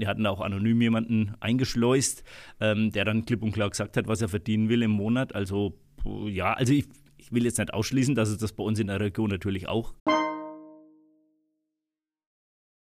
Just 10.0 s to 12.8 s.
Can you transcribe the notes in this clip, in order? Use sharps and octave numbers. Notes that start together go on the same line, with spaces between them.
D#4 C6